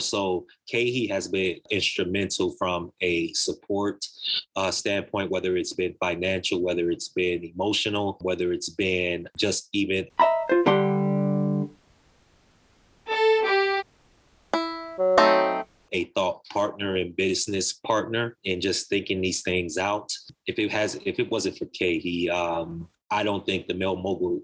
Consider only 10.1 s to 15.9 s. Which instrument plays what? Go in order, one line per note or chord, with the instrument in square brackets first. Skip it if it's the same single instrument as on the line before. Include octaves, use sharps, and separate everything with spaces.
[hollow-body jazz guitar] D#5 E5 A#5 B5
F4 C5
D3 G3 D4 G4 F#5 C6
[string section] A4
G4
[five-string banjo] E4
[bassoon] F#3
[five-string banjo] A3 C4 D#4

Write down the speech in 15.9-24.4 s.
a thought partner and business partner and just thinking these things out if it has if it wasn't for KeHE um, I don't think the Male Mogul